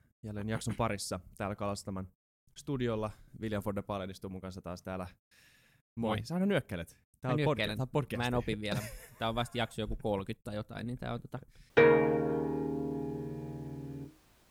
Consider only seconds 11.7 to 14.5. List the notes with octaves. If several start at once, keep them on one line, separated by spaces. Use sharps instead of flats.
D#2 C#3 A#4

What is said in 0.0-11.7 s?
Jälleen jakson parissa täällä Kalastaman studiolla. William von der Paalen istuu mun kanssa taas täällä. Moi. Moi. Sä aina nyökkäilet. Tää on, nyökkäilen. tää on podcast. Mä en opi vielä. Tämä on vasta jakso joku 30 tai jotain, niin tää on tota,